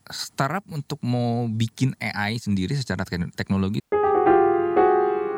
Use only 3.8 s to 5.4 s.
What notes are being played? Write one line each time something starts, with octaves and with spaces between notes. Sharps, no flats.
G#4
G4
F#4
F4 G4
F#4 G#4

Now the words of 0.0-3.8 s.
startup untuk mau bikin AI sendiri secara tek- teknologi